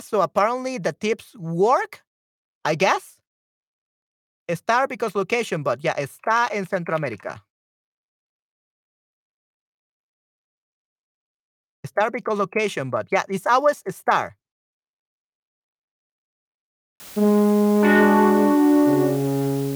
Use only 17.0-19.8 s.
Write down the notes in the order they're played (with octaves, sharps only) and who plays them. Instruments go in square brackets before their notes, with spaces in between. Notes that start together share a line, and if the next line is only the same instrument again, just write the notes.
[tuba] G#3
[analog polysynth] D4 F#4
[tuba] C#3